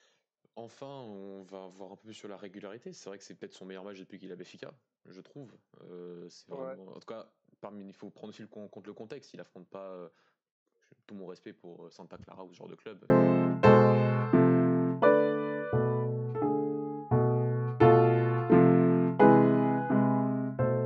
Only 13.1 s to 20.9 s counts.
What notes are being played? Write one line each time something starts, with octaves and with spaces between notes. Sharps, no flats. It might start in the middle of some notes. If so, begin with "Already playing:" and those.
Already playing: C3 F3 G#3 A4 C5
B2 G#3 A4 C5
C3 F3 A3
D3 A3 B4 D5
B2 A3
A4
D3 A3 G#4
B2 A3
B2 A3 F4 A4
C3 F3 A3
C3 E3 G#3 G#4 B4
C3 G#3
B2 A3 A4 C5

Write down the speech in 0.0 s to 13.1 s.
Enfin, on va voir un peu plus sur la régularité. C'est vrai que c'est peut-être son meilleur match depuis qu'il a Béfica, je trouve. Euh, En tout cas, parmi, il faut prendre aussi le, compte le contexte. Il affronte pas euh, tout mon respect pour euh, Santa Clara ou ce genre de club.